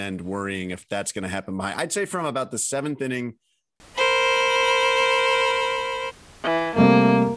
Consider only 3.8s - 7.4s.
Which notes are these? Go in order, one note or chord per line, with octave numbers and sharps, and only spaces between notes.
A#4 C5 B5
E3
C3 G3 A3 A#3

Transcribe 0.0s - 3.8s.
end worrying if that's going to happen. Behind. I'd say from about the seventh inning